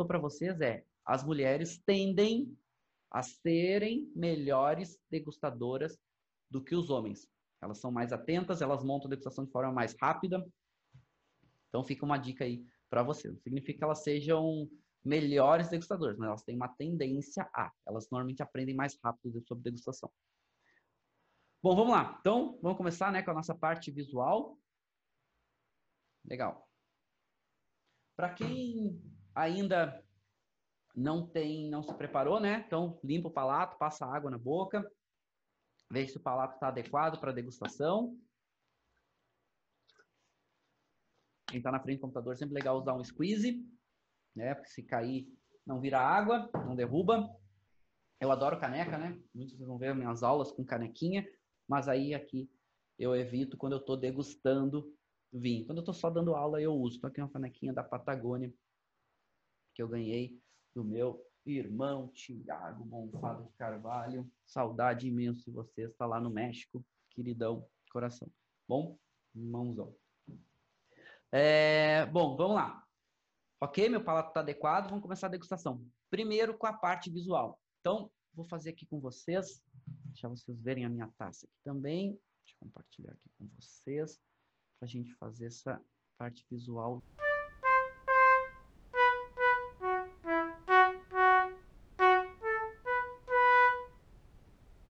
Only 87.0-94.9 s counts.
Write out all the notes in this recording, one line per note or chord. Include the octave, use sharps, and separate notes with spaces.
D5
C5
C5
B4
B4
F#4
E4
F#4
F#4
F#4
A4
B4
B4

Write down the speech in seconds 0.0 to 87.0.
dou para vocês é: as mulheres tendem a serem melhores degustadoras do que os homens. Elas são mais atentas, elas montam a degustação de forma mais rápida. Então fica uma dica aí para vocês. Não significa que elas sejam melhores degustadoras, mas elas têm uma tendência a. Elas normalmente aprendem mais rápido sobre degustação. Bom, vamos lá. Então, vamos começar né, com a nossa parte visual. Legal. Para quem ainda não tem, não se preparou, né? Então, limpa o palato, passa água na boca, veja se o palato está adequado para degustação. Quem está na frente do computador, sempre legal usar um squeeze né? Porque se cair, não vira água, não derruba. Eu adoro caneca, né? Muitos vão ver minhas aulas com canequinha, mas aí aqui eu evito quando eu estou degustando vinho. Quando eu estou só dando aula, eu uso. Estou aqui uma canequinha da Patagônia que eu ganhei do meu irmão Tiago Bonfado de Carvalho. Saudade imenso de você, está lá no México, queridão, coração. Bom, irmãozão. É, bom, vamos lá. Ok, meu palato está adequado, vamos começar a degustação. Primeiro com a parte visual. Então, vou fazer aqui com vocês, deixar vocês verem a minha taça aqui também. Deixa eu compartilhar aqui com vocês, para a gente fazer essa parte visual